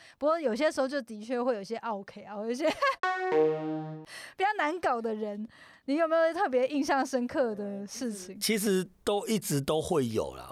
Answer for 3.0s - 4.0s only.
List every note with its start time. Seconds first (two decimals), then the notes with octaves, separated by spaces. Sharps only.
3.03 F#4
3.32 D#3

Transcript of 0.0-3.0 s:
不过有些时候就的确会有些 OK 啊，有些